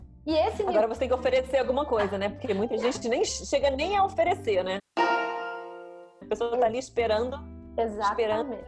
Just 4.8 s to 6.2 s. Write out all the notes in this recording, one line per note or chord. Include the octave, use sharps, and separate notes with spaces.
F3 A#4 A#5